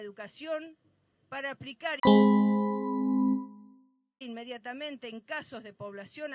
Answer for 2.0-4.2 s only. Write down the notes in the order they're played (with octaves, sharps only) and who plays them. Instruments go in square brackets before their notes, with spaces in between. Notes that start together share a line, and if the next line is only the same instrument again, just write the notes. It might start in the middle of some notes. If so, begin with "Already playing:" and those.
[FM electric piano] G#3 C4 B5